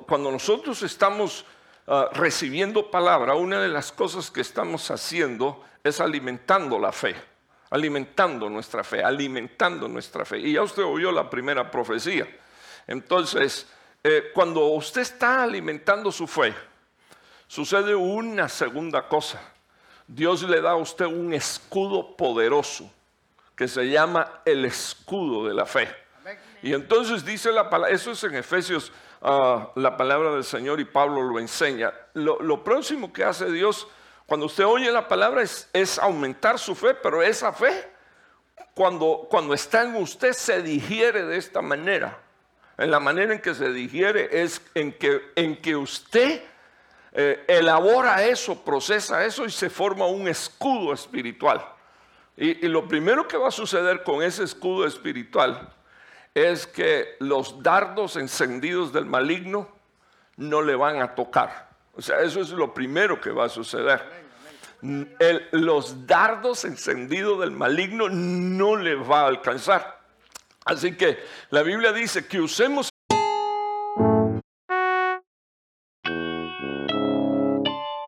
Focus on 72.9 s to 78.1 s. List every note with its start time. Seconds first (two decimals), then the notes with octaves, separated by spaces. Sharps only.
73.10 G#4 A5
73.98 F#2 A2 A3
74.71 F#4
76.06 E2 F#4 G6
76.60 C#2
76.89 G#2 C#3 C#4 E5 E6
77.66 D5 A5 C6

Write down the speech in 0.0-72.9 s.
cuando nosotros estamos ah, recibiendo palabra, una de las cosas que estamos haciendo es alimentando la fe, alimentando nuestra fe, alimentando nuestra fe. Y ya usted oyó la primera profecía. Entonces, eh, cuando usted está alimentando su fe, sucede una segunda cosa. Dios le da a usted un escudo poderoso que se llama el escudo de la fe. Y entonces dice la palabra, eso es en Efesios, ah, la palabra del Señor y Pablo lo enseña. Lo, próximo que hace Dios cuando usted oye la palabra es, aumentar su fe, pero esa fe, cuando, cuando está en usted, se digiere de esta manera. En la manera en que se digiere es en que, en que usted eh, elabora eso, procesa eso y se forma un escudo espiritual. y lo primero que va a suceder con ese escudo espiritual es que los dardos encendidos del maligno no le van a tocar. O sea, eso es lo primero que va a suceder. los dardos encendidos del maligno no le va a alcanzar. Así que la Biblia dice que usemos